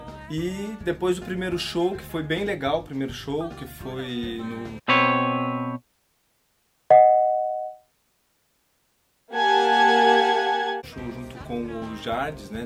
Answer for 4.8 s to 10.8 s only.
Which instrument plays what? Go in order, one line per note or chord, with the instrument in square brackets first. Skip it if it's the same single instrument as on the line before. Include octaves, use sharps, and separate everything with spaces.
[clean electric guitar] B2 C4 B4 C#5
[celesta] D#5 F#5
[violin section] A#3 G4 F#5 G#5 A5 G#6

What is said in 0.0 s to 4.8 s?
né? E depois do primeiro show, que foi bem legal, o primeiro show, que foi no